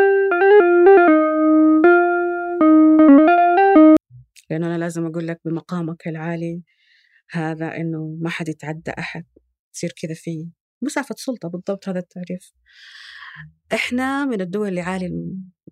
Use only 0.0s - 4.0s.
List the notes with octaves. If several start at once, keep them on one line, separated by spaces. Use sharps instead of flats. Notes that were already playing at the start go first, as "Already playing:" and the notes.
Already playing: G4
F4
G4
G#4
F4
G4
F4
D#4
F4
D#4
D#4
C#4
D#4
F4
F4
G4
D#4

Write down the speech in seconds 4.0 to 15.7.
لأنه أنا لازم أقول لك بمقامك العالي هذا إنه ما حد يتعدى أحد تصير كذا في مسافة سلطة بالضبط هذا التعريف. إحنا من الدول اللي عالي